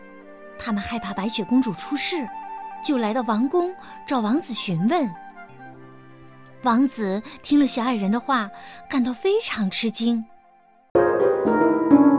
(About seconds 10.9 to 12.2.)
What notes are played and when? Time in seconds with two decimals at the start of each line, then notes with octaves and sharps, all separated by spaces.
10.95 F4 G#4 A#4 C5 C#5 D#5
11.20 G4 B4
11.45 A3 D#4 A#4
11.61 E4
11.91 C#4 D4